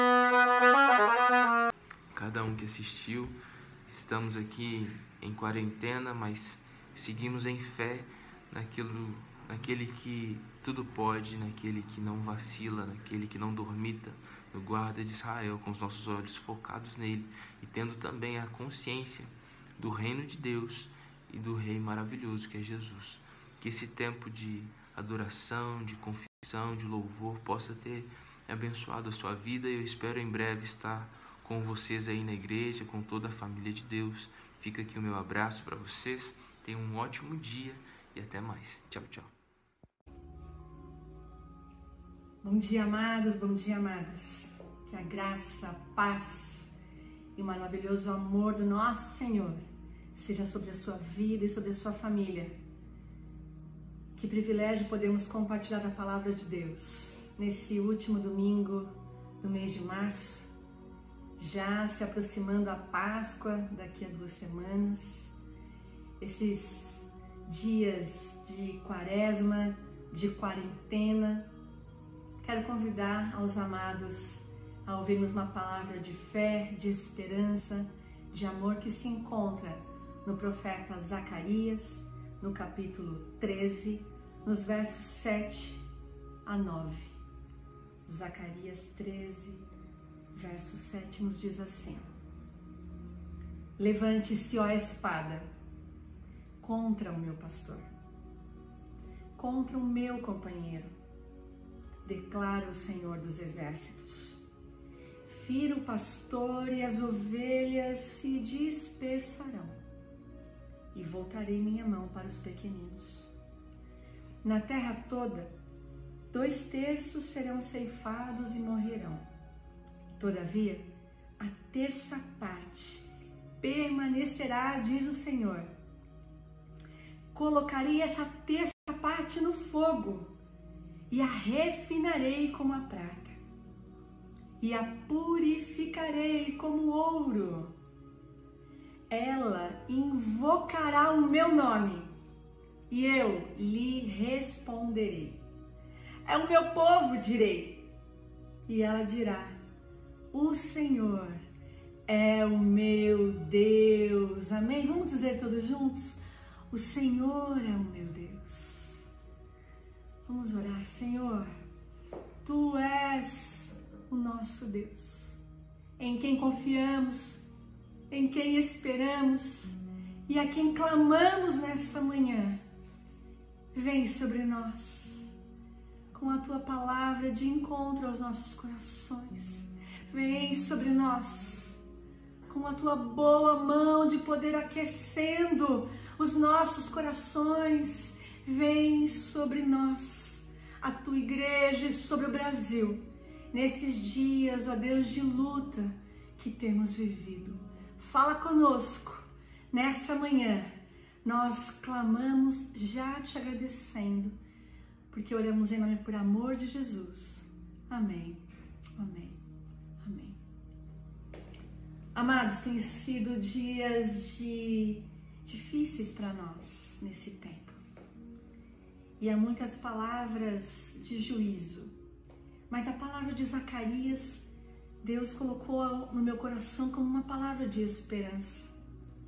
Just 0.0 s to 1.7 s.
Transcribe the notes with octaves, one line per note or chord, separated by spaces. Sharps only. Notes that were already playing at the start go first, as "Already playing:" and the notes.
Already playing: B3
B3
B3
B3
C#4
B3
G#3
A#3
B3
B3
A#3